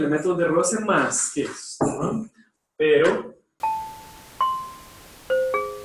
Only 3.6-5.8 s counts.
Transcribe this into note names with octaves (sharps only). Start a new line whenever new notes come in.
A5
C6
C5
G#4